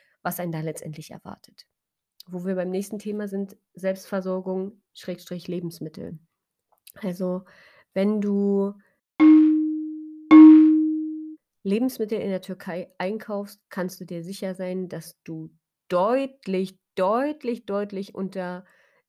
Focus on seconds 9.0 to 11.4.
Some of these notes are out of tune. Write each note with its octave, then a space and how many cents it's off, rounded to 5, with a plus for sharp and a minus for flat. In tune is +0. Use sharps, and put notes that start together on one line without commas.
D#4 -5
D#4 +5